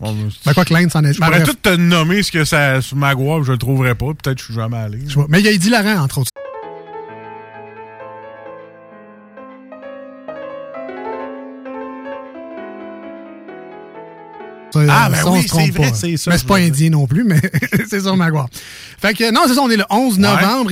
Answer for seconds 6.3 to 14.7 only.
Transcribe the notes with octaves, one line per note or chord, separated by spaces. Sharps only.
C#5
C5
A4
E3 G#4
G#4
A4
A2
G#4
A2 G#4
A4
A2 C5
C#5
C#5
E3 C5
G#3
C4 C5
D#5
C4 C#5
D#3 D#5
C#5
C5
C#5
C4 E5
F#4
G#4
A4
C5
C4 C#5
C4 C5
A4
C5
C#5
C4 C5
E4
E4
G#3 F#4
E4
C#4 E4
D#4
E3 F#4
G#4
E3 A4
G#4
G#4
A3 F#4